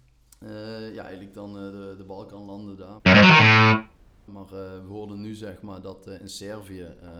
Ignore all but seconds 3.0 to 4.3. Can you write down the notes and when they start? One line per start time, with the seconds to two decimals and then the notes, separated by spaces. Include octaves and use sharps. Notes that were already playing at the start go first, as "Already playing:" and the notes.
3.06 F#2
3.14 G#2
3.23 F#3
3.31 D#3
3.39 A2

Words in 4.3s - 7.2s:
Maar we hoorden nu zeg maar dat in Servië